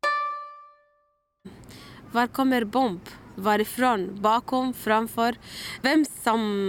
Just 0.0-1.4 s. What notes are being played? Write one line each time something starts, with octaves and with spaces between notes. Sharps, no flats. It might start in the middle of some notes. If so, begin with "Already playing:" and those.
D5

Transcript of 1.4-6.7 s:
var kommer bomb? Varifrån? Bakom? Framför? Vem som